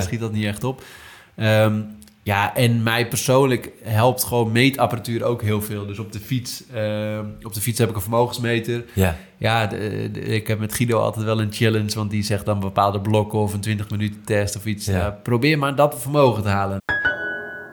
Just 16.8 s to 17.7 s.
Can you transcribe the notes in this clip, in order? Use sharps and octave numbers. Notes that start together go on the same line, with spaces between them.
G#6
F#6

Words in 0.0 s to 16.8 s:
schiet dat niet echt op. Ehm, ja, en mij persoonlijk helpt gewoon meetapparatuur ook heel veel. Dus op de fiets, ehm, op de fiets heb ik een vermogensmeter. Ja, Ja, de- de- ik heb met Guido altijd wel een challenge, want die zegt dan bepaalde blokken of een 20 minuten test of iets. Ja. Ja, probeer maar dat vermogen te halen.